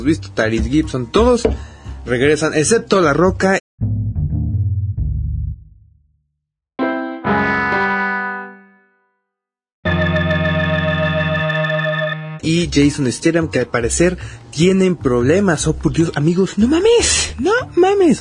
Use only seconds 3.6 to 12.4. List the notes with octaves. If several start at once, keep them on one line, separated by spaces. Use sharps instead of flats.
A#1 G#2 G#3 B3
F#1 D#2 D3
D#2 A2 D4
F#2 A2
G#1 D2
C4 E4 C5
C#2 F#2 G#3 B3
G3
F2 D#3 D#5 A6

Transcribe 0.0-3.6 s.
visto, Taris Gibson, todos regresan, excepto La Roca